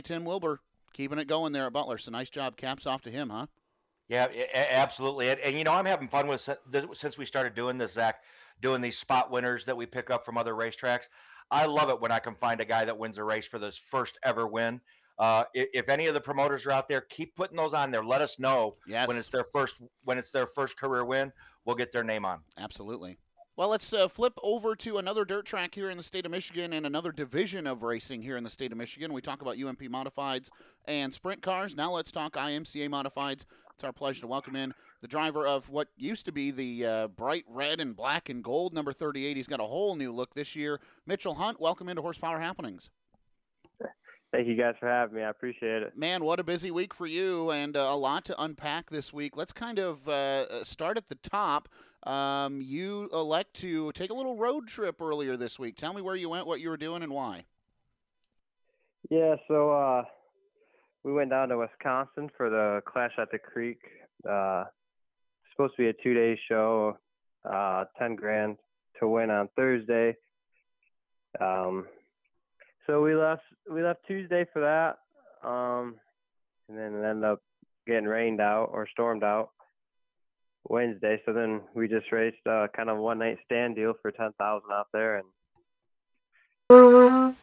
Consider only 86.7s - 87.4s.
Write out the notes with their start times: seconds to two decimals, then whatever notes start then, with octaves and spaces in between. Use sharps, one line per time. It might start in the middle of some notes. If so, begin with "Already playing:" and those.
Already playing: B3
87.07 C4